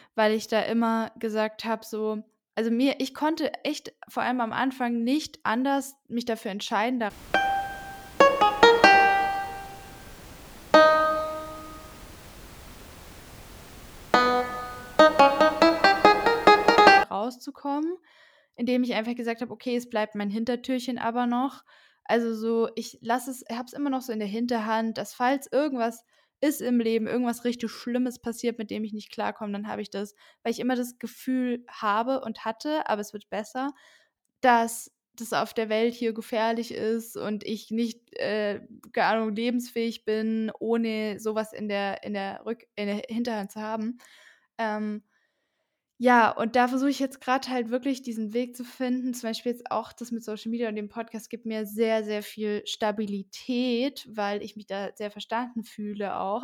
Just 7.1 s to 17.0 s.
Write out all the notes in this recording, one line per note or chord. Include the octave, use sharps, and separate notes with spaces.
G5
C#5
G#4
A#4
G4
D#4
B3
D#4
C#4
D#4
E4
G4
G#4
A#4
G#4
A#4
G#4
G4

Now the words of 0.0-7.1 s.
weil ich da immer gesagt habe, so, also mir, ich konnte echt vor allem am Anfang nicht anders mich dafür entscheiden, da